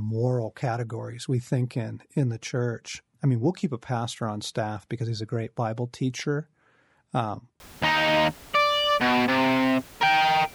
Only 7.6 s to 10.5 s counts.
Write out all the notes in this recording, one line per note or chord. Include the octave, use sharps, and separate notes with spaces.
D#2 D#4
D5
B2
C3
A#4 G5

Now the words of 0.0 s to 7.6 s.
moral categories we think in in the church. I mean, we'll keep a pastor on staff because he's a great Bible teacher, um,